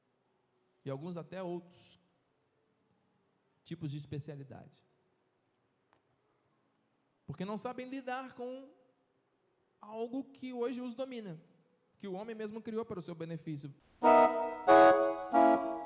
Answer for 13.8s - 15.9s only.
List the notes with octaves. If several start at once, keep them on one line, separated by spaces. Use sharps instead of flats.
B3 D#4 A#4 E5
E4 G#4 C#5 F#5
A#3 C#4 E4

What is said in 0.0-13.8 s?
e alguns até outros tipos de especialidade porque não sabem lidar com algo que hoje os domina, que o homem mesmo criou para o seu benefício.